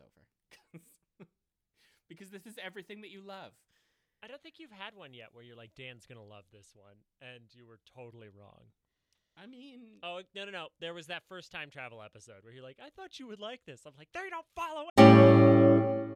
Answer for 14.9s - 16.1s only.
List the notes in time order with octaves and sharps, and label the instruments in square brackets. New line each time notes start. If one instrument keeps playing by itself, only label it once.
[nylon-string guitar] A2 G3 C#4 G4 C#5